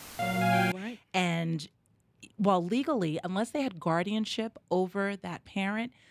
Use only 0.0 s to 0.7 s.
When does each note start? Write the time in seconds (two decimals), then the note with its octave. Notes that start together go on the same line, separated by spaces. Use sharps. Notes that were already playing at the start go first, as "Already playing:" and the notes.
0.19 A#2 F#3 F5
0.41 G#5
0.53 G5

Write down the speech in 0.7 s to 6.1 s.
Right. And while legally, unless they had guardianship over that parent,